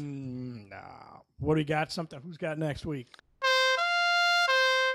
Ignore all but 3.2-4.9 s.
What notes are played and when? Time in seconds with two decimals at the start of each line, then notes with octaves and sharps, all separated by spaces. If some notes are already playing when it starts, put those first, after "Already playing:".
3.43 C5
3.77 F5
4.48 C5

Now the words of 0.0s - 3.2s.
Mm, nah. What do we got? Something? Who's got next week?